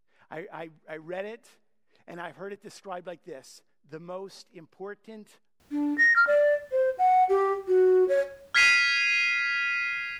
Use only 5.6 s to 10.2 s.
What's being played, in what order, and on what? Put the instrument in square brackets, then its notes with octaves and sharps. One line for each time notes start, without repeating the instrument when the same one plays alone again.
[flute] D4
A#6
F6
D5
C5
F#5
G4
F#4
C#5
[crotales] F6 G#6 B6 C7 D#7 F7